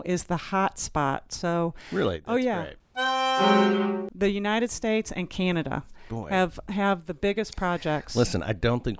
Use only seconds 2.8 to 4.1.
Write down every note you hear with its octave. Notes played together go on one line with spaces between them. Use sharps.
C4 G5
F#3 G#3 G4